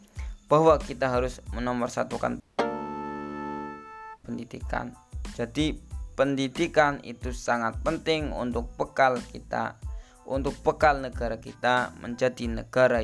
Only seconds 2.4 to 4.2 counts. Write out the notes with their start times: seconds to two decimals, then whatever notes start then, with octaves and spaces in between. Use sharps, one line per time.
2.59 D2 A#3 D4 A4 A#4 A5